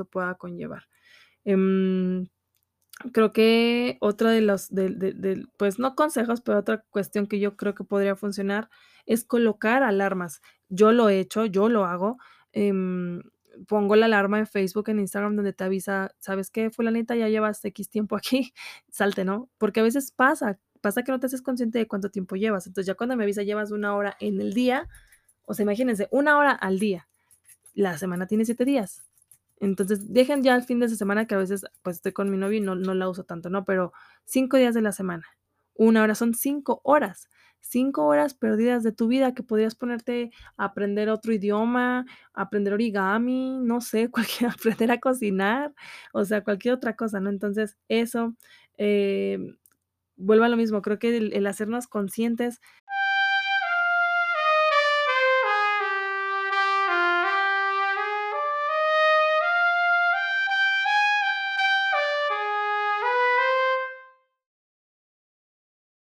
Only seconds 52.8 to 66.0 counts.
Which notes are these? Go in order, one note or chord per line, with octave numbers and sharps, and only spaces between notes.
G5
F5
D#5
D5
C5
G#4
G4
G4
F4
G4
G#4
D5
D#5
F5
G5
G5
G#5
G5
G5
D5
G#4
B4
C5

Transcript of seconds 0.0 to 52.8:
pueda conllevar. Em, creo que otra de los del del pues, no consejos, pero otra cuestión que yo creo que podría funcionar es colocar alarmas. Yo lo he hecho, yo lo hago, em, pongo la alarma en Facebook, en Instagram, donde te avisa: "¿Sabes qué, fulanita? Ya llevas equis tiempo aquí, salte", ¿no? Porque a veces pasa, pasa que no te haces consciente de cuánto tiempo llevas. Entonces, ya cuando me avisa: "Llevas 1 hora en el día", o sea, imagínense, 1 hora al día. La semana tiene 7 días. Entonces, dejen ya el fin de semana, que a veces, pues, estoy con mi novio y no no la uso tanto, ¿no? Pero 5 días de la semana, 1 hora, son 5 horas, 5 horas perdidas de tu vida que podrías ponerte a aprender otro idioma, aprender origami, no sé, cualquier aprender a cocinar, o sea, cualquier otra cosa, ¿no? Entonces, eso, em, vuelvo a lo mismo, creo que el el hacernos conscientes